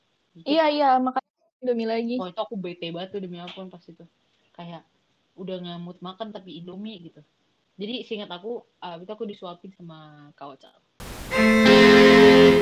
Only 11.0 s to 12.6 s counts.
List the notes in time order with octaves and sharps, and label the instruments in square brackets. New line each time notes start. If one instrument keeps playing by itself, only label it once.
[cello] A3 C5
[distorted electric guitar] F3 C4 [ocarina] G#4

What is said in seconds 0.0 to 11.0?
Zikir. iya, iya, makan Indomie lagi. Oh itu aku bete banget tuh demi ampun pas itu. Kayak udah ngamut makan tapi Indomie gitu. Jadi seingat aku, itu aku disuapin sama Kak Ocal.